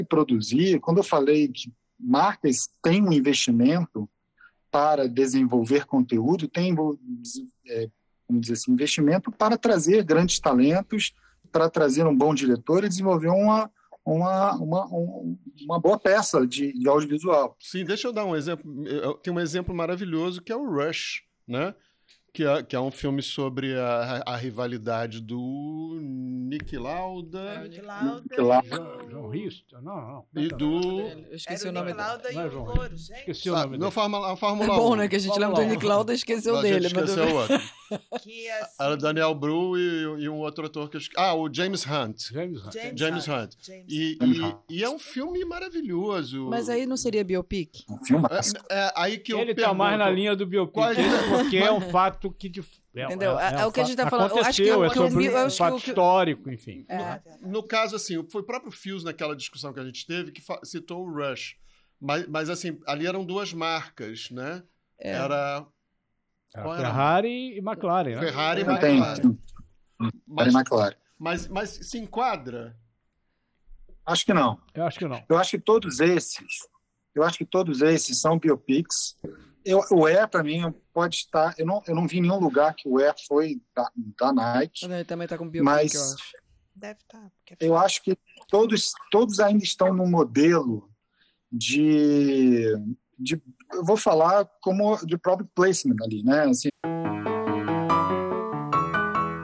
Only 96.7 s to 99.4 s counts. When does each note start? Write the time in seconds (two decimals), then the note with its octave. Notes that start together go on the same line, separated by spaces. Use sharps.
96.84 E3
97.05 G#2
97.26 A3
97.47 G#2
97.68 E3
97.90 F#2 B5 D6
98.10 F#3
98.31 A3
98.52 D3
98.73 E2 C#6 E6
98.94 G#3 D6 F#6
99.15 E2 C#6 E6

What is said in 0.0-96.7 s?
produzir. Quando eu falei que marcas têm um investimento para desenvolver conteúdo, tem é, dizer assim, investimento para trazer grandes talentos, para trazer um bom diretor e desenvolver uma, uma, uma, uma boa peça de, de audiovisual. Sim, deixa eu dar um exemplo. Tem um exemplo maravilhoso que é o Rush, né? Que é, que é um filme sobre a, a rivalidade do Nick Lauda. É, Nick Lauda. Nick Lauda. João Risto? Não, não. E do. Eu esqueci o nome dele. Lauda e o Louro, gente. Esqueci o nome dele. Fórmula, a Fórmula é bom, né? Que a gente lembra do Nick Lauda e esqueceu dele. Esqueceu o outro. que, assim... Era o Daniel Bru e, e, um outro ator que eu esqueci. Ah, o James Hunt. James Hunt. James, James Hunt. Hunt. James e, e, e, é um filme maravilhoso. Mas aí não seria biopic? Um filme é, é, aí que Ele eu tá mais na linha do biopic, porque é um fato que de é, Entendeu? É, é, é o que a gente está falando. Eu acho que, é sobre um fato que, histórico, enfim. É. No, no, caso, assim, foi o próprio Fios naquela discussão que a gente teve que citou o Rush. Mas, mas, assim, ali eram duas marcas, né? É. Era... era Ferrari e McLaren, né? Ferrari e McLaren. Mas, McLaren. Mas, mas se enquadra? Acho que não. Eu acho que não. Eu acho que todos esses, eu acho que todos esses são biopics eu, o E, para mim, pode estar. Eu não, eu não vi nenhum lugar que o E foi da, da Nike. Ele também está com biopic, mas eu acho. Deve estar. Tá, eu acho que todos, todos ainda estão no modelo de, de. Eu vou falar como de product placement ali, né? Assim,